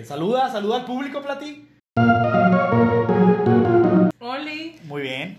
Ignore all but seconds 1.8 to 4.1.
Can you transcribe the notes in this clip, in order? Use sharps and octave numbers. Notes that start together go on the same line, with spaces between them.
A#2 F5
D#5
F#3 F5
C#5
A#2 A#4
F#3 G#4
A#2 F#4
F4
F#3 D#4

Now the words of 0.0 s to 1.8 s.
Saluda, saluda al público, Plati.